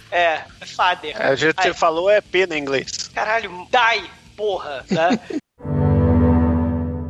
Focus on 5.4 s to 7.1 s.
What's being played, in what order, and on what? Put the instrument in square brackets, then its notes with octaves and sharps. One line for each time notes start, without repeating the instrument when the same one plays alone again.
[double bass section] E2 G2 D3 B3